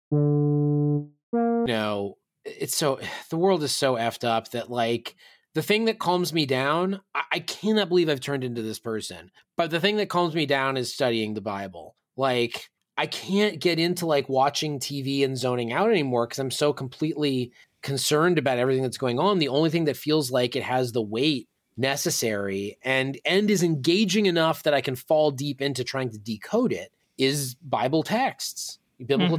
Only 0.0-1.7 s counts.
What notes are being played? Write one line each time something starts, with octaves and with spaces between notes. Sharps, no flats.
D3
A#3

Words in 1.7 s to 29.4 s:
know it's so the world is so effed up that like the thing that calms me down. I, I cannot believe I've turned into this person. But the thing that calms me down is studying the Bible. Like I can't get into like watching TV and zoning out anymore because I'm so completely concerned about everything that's going on. The only thing that feels like it has the weight necessary and and is engaging enough that I can fall deep into trying to decode it is Bible texts, biblical